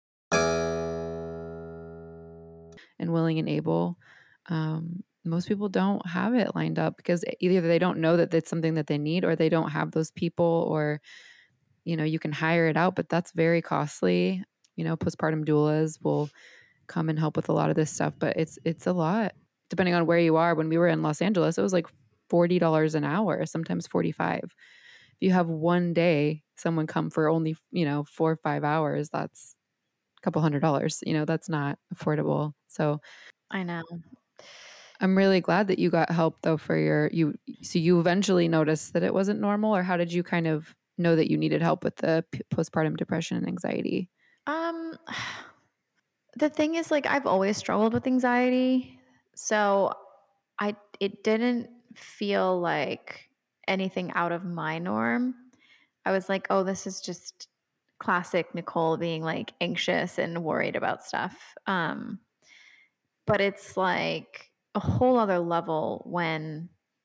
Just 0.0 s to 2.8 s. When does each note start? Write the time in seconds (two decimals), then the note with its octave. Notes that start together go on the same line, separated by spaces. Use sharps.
0.32 E2 G#5 D6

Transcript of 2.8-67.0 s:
and willing and able. Um, most people don't have it lined up because either they don't know that it's something that they need or they don't have those people or you know you can hire it out but that's very costly. You know postpartum doulas will come and help with a lot of this stuff but it's it's a lot. Depending on where you are when we were in los angeles it was like $40 an hour sometimes 45 if you have one day someone come for only you know four or five hours that's a couple hundred dollars you know that's not affordable. So i know I'm really glad that you got help though for your you so you eventually noticed that it wasn't normal or how did you kind of know that you needed help with the p- postpartum depression and anxiety? Um the thing is like I've always struggled with anxiety. So I it didn't feel like anything out of my norm. I was like, "Oh, this is just classic Nicole being like anxious and worried about stuff." Um but it's like a whole other level when